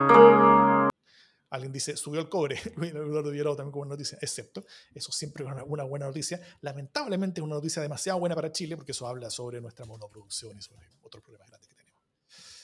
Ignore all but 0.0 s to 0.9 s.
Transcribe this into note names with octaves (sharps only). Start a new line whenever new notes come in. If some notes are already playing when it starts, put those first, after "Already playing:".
Already playing: C#3 C#4 D#4
G#3 A#3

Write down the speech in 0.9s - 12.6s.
Alguien dice, subió el cobre, Eduardo Villarado también como noticia, excepto, eso siempre es una, buena noticia. Lamentablemente es una noticia demasiado buena para Chile porque eso habla sobre nuestra monoproducción y sobre otros problemas grandes que tenemos.